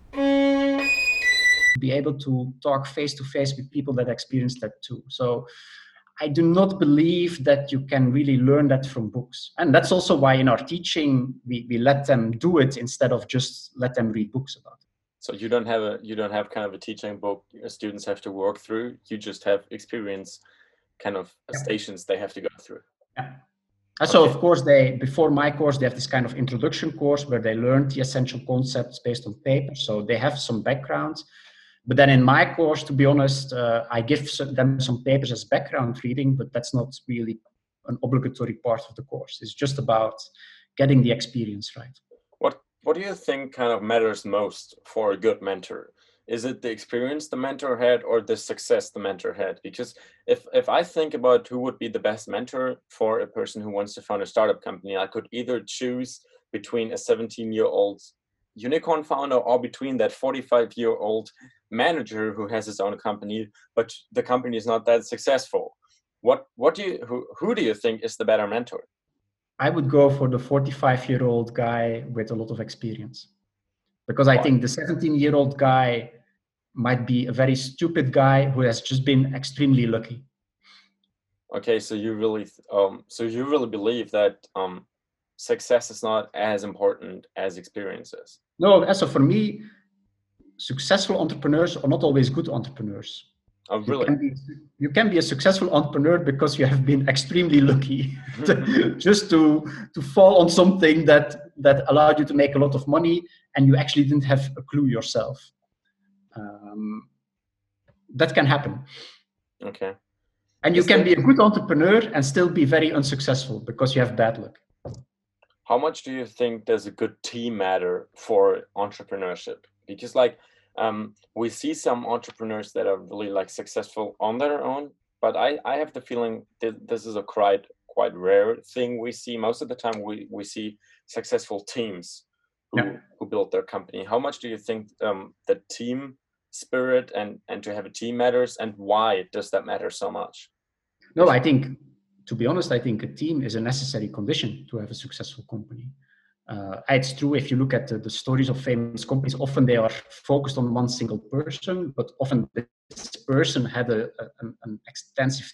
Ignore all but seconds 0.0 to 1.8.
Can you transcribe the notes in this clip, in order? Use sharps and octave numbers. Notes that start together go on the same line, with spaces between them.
C#4
D#7
B6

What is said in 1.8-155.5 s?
be able to talk face to face with people that experience that too. So I do not believe that you can really learn that from books. And that's also why in our teaching we, we let them do it instead of just let them read books about it. So you don't have a you don't have kind of a teaching book students have to work through. You just have experience kind of yeah. stations they have to go through. Yeah. And so okay. of course they before my course they have this kind of introduction course where they learn the essential concepts based on paper. So they have some background but then in my course, to be honest, uh, I give them some papers as background reading, but that's not really an obligatory part of the course. It's just about getting the experience right. What What do you think kind of matters most for a good mentor? Is it the experience the mentor had, or the success the mentor had? Because if if I think about who would be the best mentor for a person who wants to found a startup company, I could either choose between a 17 year old unicorn founder or between that 45 year old manager who has his own company, but the company is not that successful. What what do you who, who do you think is the better mentor? I would go for the 45 year old guy with a lot of experience. Because I think the 17 year old guy might be a very stupid guy who has just been extremely lucky. Okay, so you really um so you really believe that um success is not as important as experiences. No, so for me, successful entrepreneurs are not always good entrepreneurs. Oh, really? You can, be, you can be a successful entrepreneur because you have been extremely lucky just to to fall on something that that allowed you to make a lot of money and you actually didn't have a clue yourself. Um, that can happen. Okay. And you Is can be a good entrepreneur and still be very unsuccessful because you have bad luck. How much do you think does a good team matter for entrepreneurship? because like um, we see some entrepreneurs that are really like successful on their own but i i have the feeling that this is a quite quite rare thing we see most of the time we we see successful teams who, yeah. who build their company how much do you think um, the team spirit and and to have a team matters and why does that matter so much no i think to be honest i think a team is a necessary condition to have a successful company uh, it's true if you look at the, the, stories of famous companies, often they are focused on one single person, but often this person had a, a an extensive